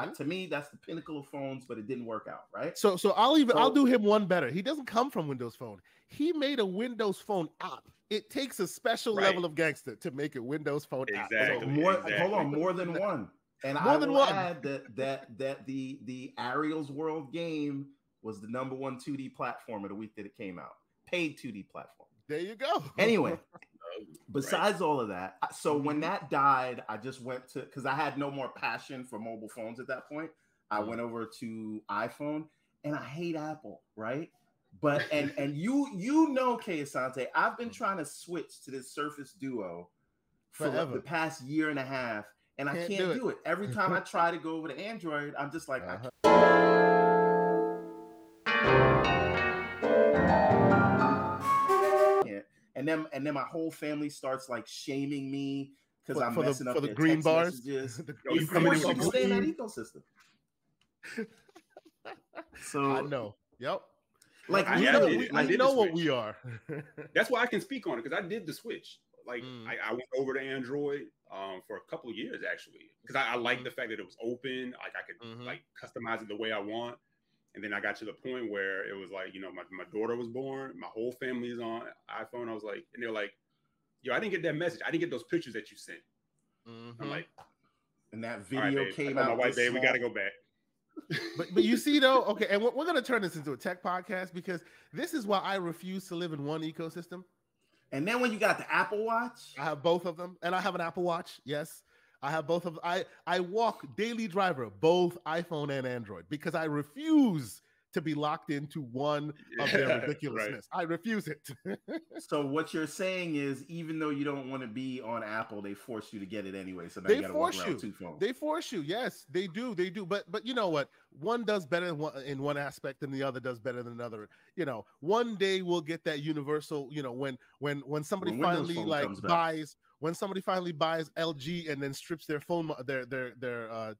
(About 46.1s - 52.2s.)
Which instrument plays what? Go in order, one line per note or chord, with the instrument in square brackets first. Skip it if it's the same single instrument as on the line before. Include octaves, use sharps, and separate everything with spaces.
[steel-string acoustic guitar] F3 A#3 D4 E4 G#4 A4
[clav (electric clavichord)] A3 A#3 G#4 D5
G1 C2 C3 D#3 A3 G#4
F2 F#4 A#5
A#3 F#4
[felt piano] A3 A#3 D4 B4 C5 E5
G1 D#2 F3 A#6
D#5 E5 F#5 G5 A5 A#5
A#2 C#3 F3 G3 A#3 G4
G1 C3 G5 D6 F6
C#3 A5 D#6
[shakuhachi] C#6
G4
D#5
G4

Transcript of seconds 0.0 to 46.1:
I, to me, that's the pinnacle of phones, but it didn't work out, right? So, so I'll even so, I'll do him one better. He doesn't come from Windows Phone. He made a Windows Phone app. It takes a special right. level of gangster to make a Windows Phone exactly. app. So more, exactly. Hold on, more than one. And More I than will one. add that that that the the Ariel's World game was the number one 2D platform of the week that it came out. Paid 2D platform. There you go. Anyway, besides right. all of that, so mm-hmm. when that died, I just went to because I had no more passion for mobile phones at that point. I mm-hmm. went over to iPhone, and I hate Apple, right? But and and you you know, Kay Asante, I've been mm. trying to switch to this Surface Duo for like the past year and a half, and can't I can't do it. do it. Every time I try to go over to Android, I'm just like uh-huh.